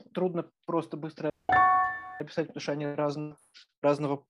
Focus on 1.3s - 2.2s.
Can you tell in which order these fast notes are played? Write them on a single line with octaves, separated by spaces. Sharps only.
F#5 A6 C#6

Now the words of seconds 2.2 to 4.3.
описать, потому что они разно, разного,